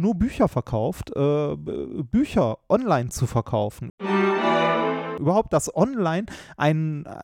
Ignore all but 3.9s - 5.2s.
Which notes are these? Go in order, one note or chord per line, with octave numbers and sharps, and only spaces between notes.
G3 D#4 F#4 G4 A5
E3 A#3 D5
C4 A4